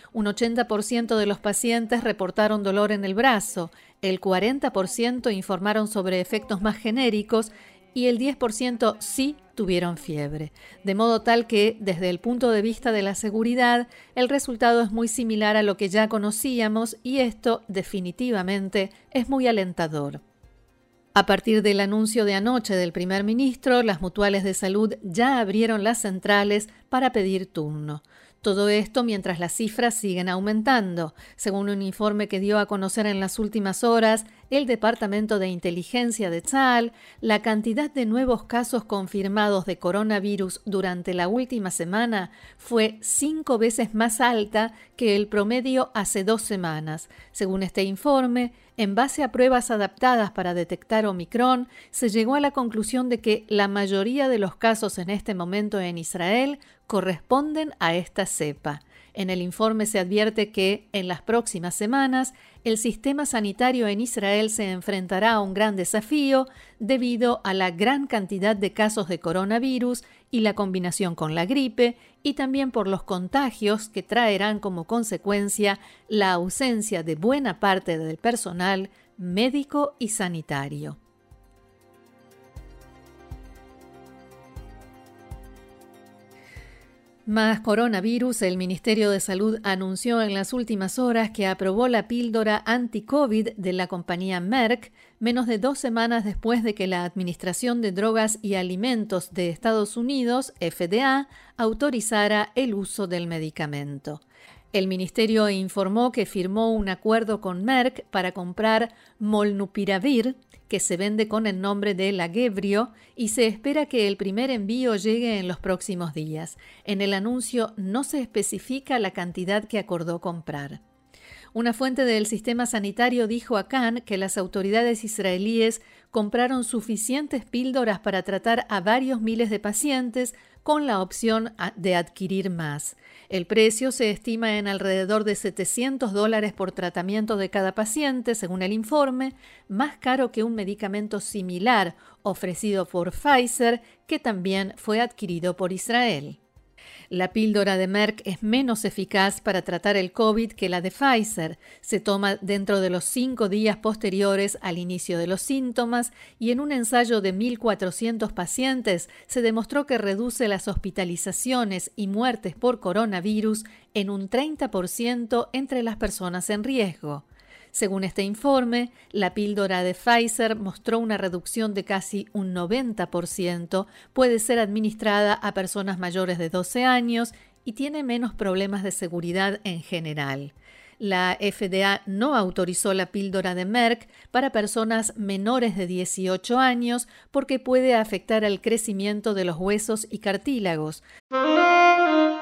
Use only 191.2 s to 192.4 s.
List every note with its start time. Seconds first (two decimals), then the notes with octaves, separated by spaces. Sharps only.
191.33 C4
191.44 D#4
191.56 F4
191.97 F4
192.06 D#4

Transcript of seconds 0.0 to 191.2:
Un 80% de los pacientes reportaron dolor en el brazo, el 40% informaron sobre efectos más genéricos y el 10% sí tuvieron fiebre, de modo tal que, desde el punto de vista de la seguridad, el resultado es muy similar a lo que ya conocíamos y esto definitivamente es muy alentador. A partir del anuncio de anoche del primer ministro, las mutuales de salud ya abrieron las centrales para pedir turno. Todo esto mientras las cifras siguen aumentando. Según un informe que dio a conocer en las últimas horas el Departamento de Inteligencia de Tzal, la cantidad de nuevos casos confirmados de coronavirus durante la última semana fue cinco veces más alta que el promedio hace dos semanas. Según este informe, en base a pruebas adaptadas para detectar Omicron, se llegó a la conclusión de que la mayoría de los casos en este momento en Israel corresponden a esta cepa. En el informe se advierte que, en las próximas semanas, el sistema sanitario en Israel se enfrentará a un gran desafío debido a la gran cantidad de casos de coronavirus y la combinación con la gripe, y también por los contagios que traerán como consecuencia la ausencia de buena parte del personal médico y sanitario. Más coronavirus, el Ministerio de Salud anunció en las últimas horas que aprobó la píldora anti-COVID de la compañía Merck, menos de dos semanas después de que la Administración de Drogas y Alimentos de Estados Unidos, FDA, autorizara el uso del medicamento. El ministerio informó que firmó un acuerdo con Merck para comprar Molnupiravir, que se vende con el nombre de Lagebrio y se espera que el primer envío llegue en los próximos días. En el anuncio no se especifica la cantidad que acordó comprar. Una fuente del sistema sanitario dijo a Khan que las autoridades israelíes compraron suficientes píldoras para tratar a varios miles de pacientes con la opción de adquirir más. El precio se estima en alrededor de 700 dólares por tratamiento de cada paciente, según el informe, más caro que un medicamento similar ofrecido por Pfizer, que también fue adquirido por Israel. La píldora de Merck es menos eficaz para tratar el COVID que la de Pfizer. Se toma dentro de los cinco días posteriores al inicio de los síntomas y en un ensayo de 1.400 pacientes se demostró que reduce las hospitalizaciones y muertes por coronavirus en un 30% entre las personas en riesgo. Según este informe, la píldora de Pfizer mostró una reducción de casi un 90%, puede ser administrada a personas mayores de 12 años y tiene menos problemas de seguridad en general. La FDA no autorizó la píldora de Merck para personas menores de 18 años porque puede afectar al crecimiento de los huesos y cartílagos.